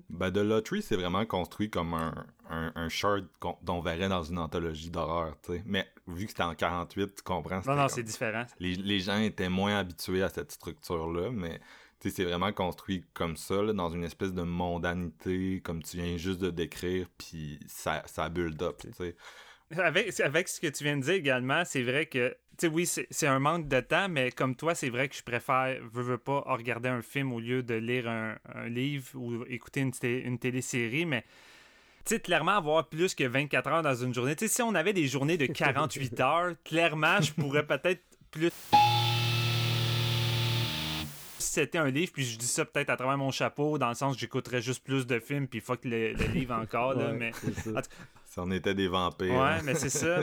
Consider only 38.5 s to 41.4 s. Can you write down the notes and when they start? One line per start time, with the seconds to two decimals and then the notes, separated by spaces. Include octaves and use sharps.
38.73 D#2 A#2 A4 G#5